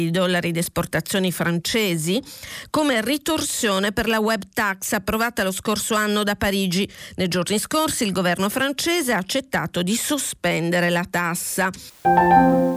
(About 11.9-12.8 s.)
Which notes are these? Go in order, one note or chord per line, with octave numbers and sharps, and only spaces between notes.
F3 G5
F3 A5
G5
C4
C4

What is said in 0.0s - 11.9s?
di dollari di esportazioni francesi come ritorsione per la web tax approvata lo scorso anno da Parigi. Nei giorni scorsi il governo francese ha accettato di sospendere la tassa.